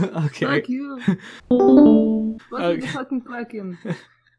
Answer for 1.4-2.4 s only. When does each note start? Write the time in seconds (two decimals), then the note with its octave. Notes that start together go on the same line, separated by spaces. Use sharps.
1.51 B3
1.60 G4
1.68 C4
1.77 D4
1.86 A3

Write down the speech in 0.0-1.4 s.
okay. Fuck you. Fuck